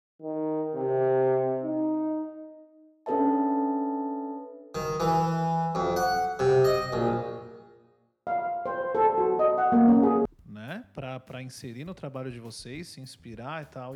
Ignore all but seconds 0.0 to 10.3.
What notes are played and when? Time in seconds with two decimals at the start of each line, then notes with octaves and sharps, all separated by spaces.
0.22 D#3
0.76 C3
1.63 D#4
3.06 C#4 D4 A4 B4 E5 A5
4.75 D#3
5.00 E3
5.75 F2
5.96 F#5
6.39 C3
6.64 D#5
6.93 A#1
8.27 F5
8.66 C5
8.95 A4
9.18 F#4
9.39 D#5
9.58 F#5
9.72 A#3
9.88 C#4
10.03 G#4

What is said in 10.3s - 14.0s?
né? Pra inserir no trabalho de vocês, se inspirar e tal.